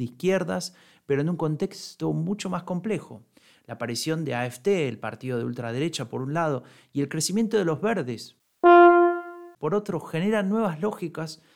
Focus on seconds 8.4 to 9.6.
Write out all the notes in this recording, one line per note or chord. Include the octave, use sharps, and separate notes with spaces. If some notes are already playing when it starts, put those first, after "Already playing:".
F4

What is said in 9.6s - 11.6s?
por otro, generan nuevas lógicas